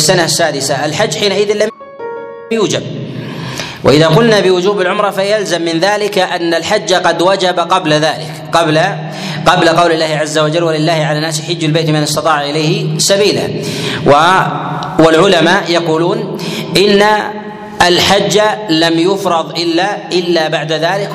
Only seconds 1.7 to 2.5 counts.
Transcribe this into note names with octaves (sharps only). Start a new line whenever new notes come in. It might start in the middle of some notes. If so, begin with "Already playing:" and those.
Already playing: C#6
C#5
A#4
C#5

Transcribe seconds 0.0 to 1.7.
السنة السادسة الحج حينئذ لم